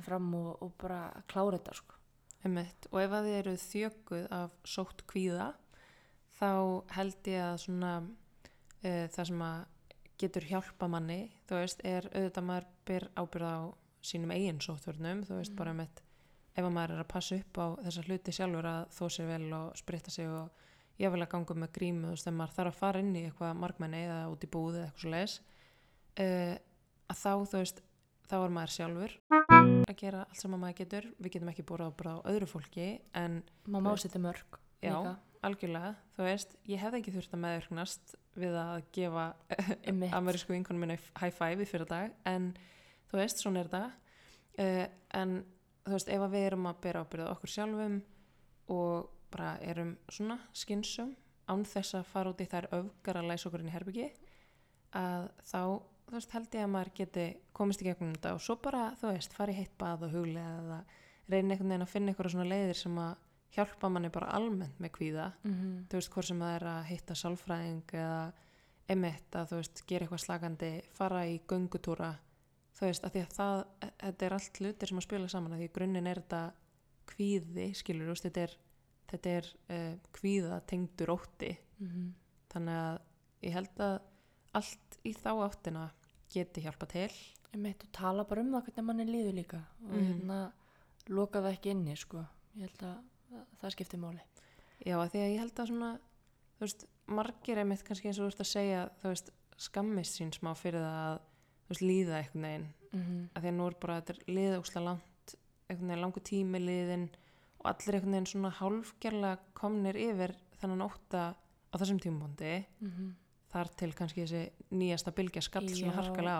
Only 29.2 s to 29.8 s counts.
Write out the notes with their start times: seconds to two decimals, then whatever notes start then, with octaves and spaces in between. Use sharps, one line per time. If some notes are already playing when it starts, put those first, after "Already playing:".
29.32 D#4
29.50 B2 F#3 B3 E4